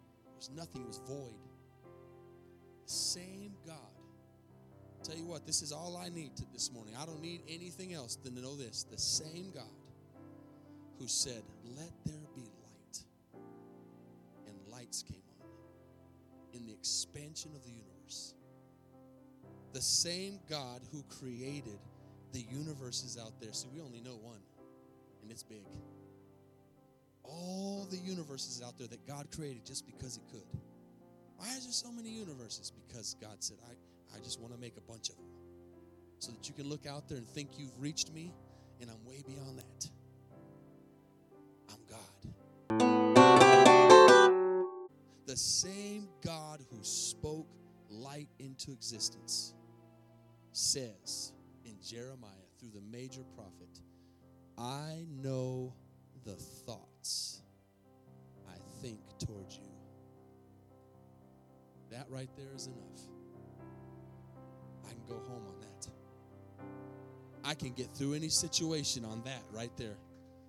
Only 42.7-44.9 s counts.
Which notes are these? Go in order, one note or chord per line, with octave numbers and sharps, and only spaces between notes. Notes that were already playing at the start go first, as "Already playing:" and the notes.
Already playing: A2
B3
C3 D4 F#4
A4
E4 G4
D2
D4 F#4
F#3 A4 C5
G4 B4